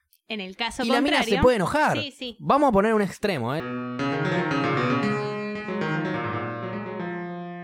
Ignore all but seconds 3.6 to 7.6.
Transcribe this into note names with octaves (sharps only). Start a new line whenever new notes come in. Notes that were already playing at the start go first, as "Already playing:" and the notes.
Already playing: B2
C#3
D#3
F#3
F3
D#3
C#3
A#2
B2
C#3
G#3
G#3
F#3
D#3
F3
F#3
A#2
G#2
A#2
F#3
G#3
F#3
F3